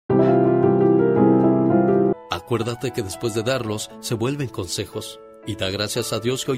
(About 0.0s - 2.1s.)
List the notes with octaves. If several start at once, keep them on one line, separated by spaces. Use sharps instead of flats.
C2 C3 E3 G3 G4
E4
F4
F4
C2 C3 E3 G3 G4
G4
A#4
C2 C3 E3 G3 G#4
E4
C2 C3 E3 G3 F4
G4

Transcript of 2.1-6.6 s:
Acuérdate que después de darlos se vuelven consejos y da gracias a Dios que hoy